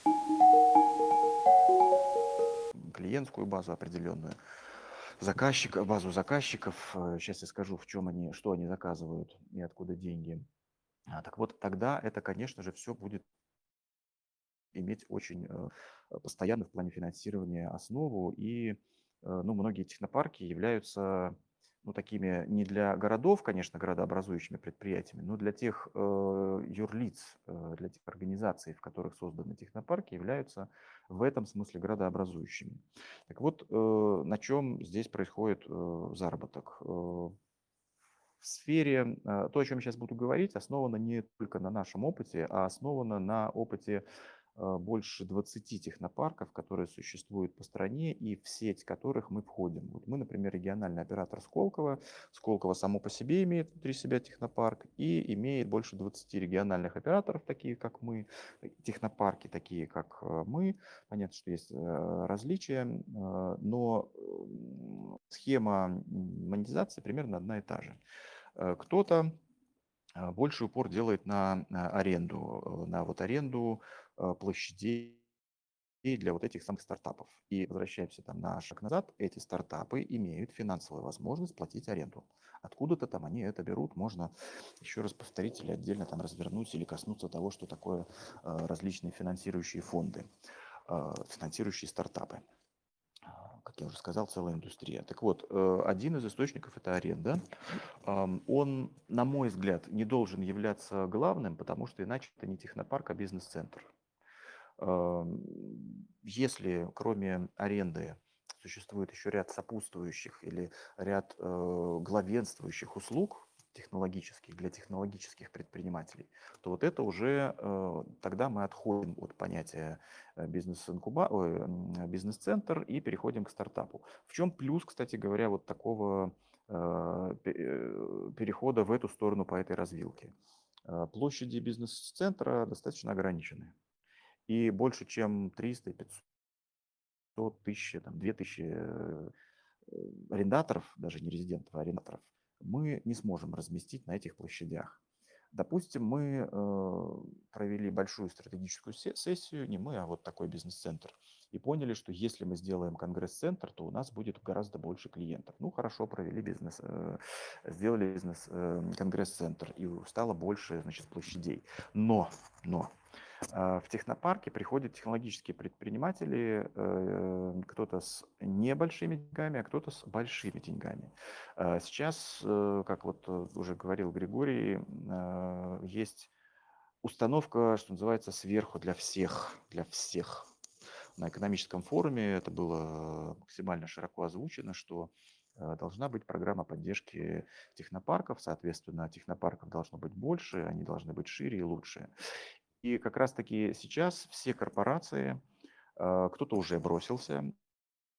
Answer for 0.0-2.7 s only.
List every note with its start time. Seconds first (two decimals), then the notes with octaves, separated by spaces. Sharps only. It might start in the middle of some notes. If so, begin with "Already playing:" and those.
0.06 D#4 G#5
0.29 D#4
0.40 F#5
0.53 A#4
0.75 D#4 G#5
0.99 A#4
1.11 G#5
1.23 A#4
1.46 C#5 F#5
1.69 F#4
1.80 G#5
1.92 C#5
2.15 A#4
2.39 A#4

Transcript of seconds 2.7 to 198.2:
клиентскую базу определенную, заказчик, базу заказчиков. Сейчас я скажу, в чем они, что они заказывают и откуда деньги. А, так вот, тогда это, конечно же, все будет иметь очень постоянно в плане финансирования основу и Э, ну, многие технопарки являются ну, такими не для городов, конечно, городообразующими предприятиями, но для тех э, юрлиц, э, для тех организаций, в которых созданы технопарки, являются в этом смысле городообразующими. Так вот, э, на чем здесь происходит э, заработок? Э, в сфере, э, то, о чем я сейчас буду говорить, основано не только на нашем опыте, а основано на опыте больше 20 технопарков, которые существуют по стране и в сеть которых мы входим. Вот мы, например, региональный оператор Сколково. Сколково само по себе имеет внутри себя технопарк и имеет больше 20 региональных операторов, такие как мы, технопарки такие как э, мы. Понятно, что есть э, различия, но схема монетизации примерно одна и та же. Кто-то больше упор делает на аренду, на вот аренду Э, площадей для вот этих самых стартапов. И возвращаемся там на шаг назад, эти стартапы имеют финансовую возможность платить аренду. Откуда-то там они это берут, можно еще раз повторить или отдельно там развернуть или коснуться того, что такое э, различные финансирующие фонды, э, финансирующие стартапы. Как я уже сказал, целая индустрия. Так вот, один из источников это аренда. Он, на мой взгляд, не должен являться главным, потому что иначе это не технопарк, а бизнес-центр. Если кроме аренды существует еще ряд сопутствующих или ряд э, главенствующих услуг технологических для технологических предпринимателей, то вот это уже э, тогда мы отходим от понятия э, бизнес-инкуба, бизнес-центр и переходим к стартапу. В чем плюс, кстати говоря, вот такого перехода в эту сторону по этой развилке? Площади бизнес-центра достаточно ограничены и больше, чем 300, 500 тысяч, там, 2000 э, арендаторов, даже не резидентов, а арендаторов, мы не сможем разместить на этих площадях. Допустим, мы э, провели большую стратегическую сессию, не мы, а вот такой бизнес-центр, и поняли, что если мы сделаем конгресс-центр, то у нас будет гораздо больше клиентов. Ну, хорошо, провели бизнес, э, сделали бизнес, э, конгресс-центр, и стало больше, значит, площадей. Но, но, в технопарке приходят технологические предприниматели, э, кто-то с небольшими деньгами, а кто-то с большими деньгами. А, сейчас, э, как вот уже говорил Григорий, а, есть установка, что называется, сверху для всех, для всех. На экономическом форуме это было максимально широко озвучено, что э, должна быть программа поддержки технопарков, соответственно, технопарков должно быть больше, они должны быть шире и лучше. И как раз-таки сейчас все корпорации, э, кто-то уже бросился,